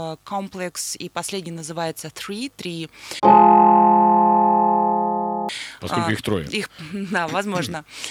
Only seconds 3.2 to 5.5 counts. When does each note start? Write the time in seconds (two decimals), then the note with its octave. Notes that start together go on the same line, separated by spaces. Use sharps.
3.23 F3 G#3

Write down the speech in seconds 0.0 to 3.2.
комплекс и последний называется Three, три.